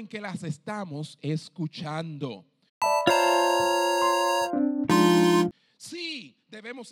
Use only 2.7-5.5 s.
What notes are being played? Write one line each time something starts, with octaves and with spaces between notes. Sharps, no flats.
D5 E5 A5 B5
F4 C5 C#5 A5 A#5
C6
C4 D4
F3 G#3 D4 D#4 F4 C6